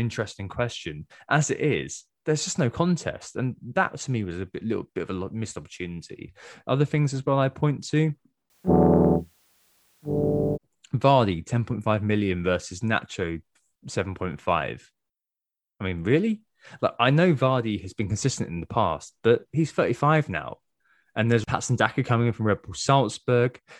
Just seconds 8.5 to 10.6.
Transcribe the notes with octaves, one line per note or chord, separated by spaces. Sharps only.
E2 D3 F#3
A1 G2 D3